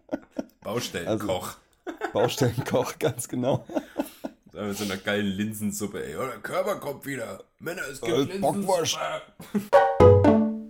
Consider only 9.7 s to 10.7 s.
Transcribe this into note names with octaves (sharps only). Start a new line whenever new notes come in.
A#4 C#5 F#5 G5 A#5
G2 A#2 G#4 B4
A3 D4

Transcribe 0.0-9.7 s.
Baustellenkoch. Baustellenkoch, ganz genau. Mit so einer geilen Linsensuppe, ey. Oh, der Körper kommt wieder. Männer, es gibt Äh, Bockwurst. Linsensuppe.